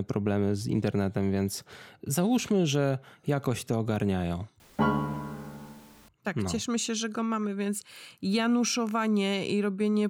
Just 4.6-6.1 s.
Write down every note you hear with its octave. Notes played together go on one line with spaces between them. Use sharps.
D2 G#3 B5 C#6 F6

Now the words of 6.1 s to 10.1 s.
Tak, no. cieszmy się, że go mamy, więc januszowanie i robienie